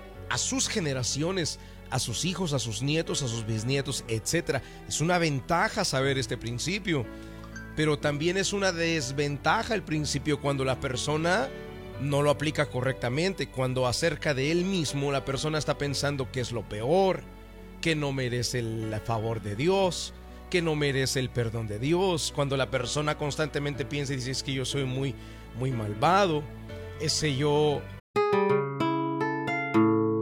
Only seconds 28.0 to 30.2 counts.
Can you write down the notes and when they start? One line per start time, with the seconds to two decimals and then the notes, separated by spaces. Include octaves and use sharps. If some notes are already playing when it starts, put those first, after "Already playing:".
28.16 G#4
28.33 G3
28.49 C#3
28.80 E4
29.21 A4
29.47 F5
29.74 A2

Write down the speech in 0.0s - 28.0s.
a sus generaciones, a sus hijos, a sus nietos, a sus bisnietos, etc. Es una ventaja saber este principio, pero también es una desventaja el principio cuando la persona no lo aplica correctamente, cuando acerca de él mismo la persona está pensando que es lo peor, que no merece el favor de Dios, que no merece el perdón de Dios, cuando la persona constantemente piensa y dice es que yo soy muy muy malvado, ese yo